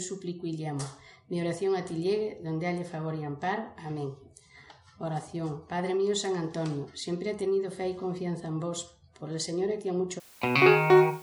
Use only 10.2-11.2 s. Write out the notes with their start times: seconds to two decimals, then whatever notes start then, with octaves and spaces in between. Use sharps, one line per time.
10.43 B2
10.55 C#3
10.62 F#4
10.66 D#3 G#4
10.90 F#4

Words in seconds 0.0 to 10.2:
os suplico y llamo. Mi oración a ti llegue, donde haya favor y amparo. Amén. Oración. Padre mío San Antonio, siempre he tenido fe y confianza en vos, por el Señor a quien mucho